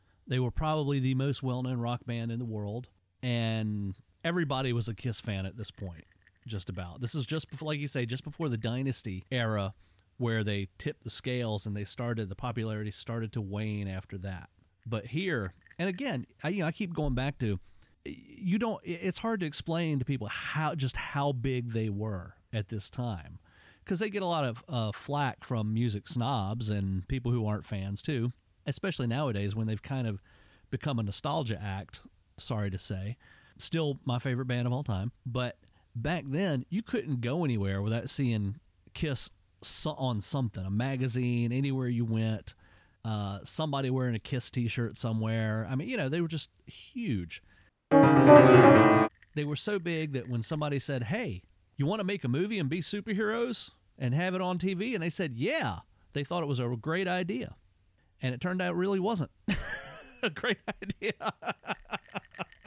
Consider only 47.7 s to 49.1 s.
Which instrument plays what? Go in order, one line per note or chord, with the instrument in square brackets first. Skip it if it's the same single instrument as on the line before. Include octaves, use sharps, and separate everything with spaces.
[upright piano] D#3 [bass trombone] C#4
[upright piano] C#3
C3
[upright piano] B2 [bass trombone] D4
[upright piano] C3
B2
A#2
[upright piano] G#2 [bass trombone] C#4
[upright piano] A2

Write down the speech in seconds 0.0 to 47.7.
They were probably the most well-known rock band in the world, and everybody was a Kiss fan at this point. Just about. This is just before, like you say, just before the Dynasty era, where they tipped the scales and they started the popularity started to wane after that. But here, and again, I, you know, I keep going back to you don't it's hard to explain to people how just how big they were at this time. Because they get a lot of uh, flack from music snobs and people who aren't fans too especially nowadays when they've kind of become a nostalgia act sorry to say. Still my favorite band of all time. But back then you couldn't go anywhere without seeing kiss on something a magazine anywhere you went uh, somebody wearing a kiss t-shirt somewhere i mean you know they were just huge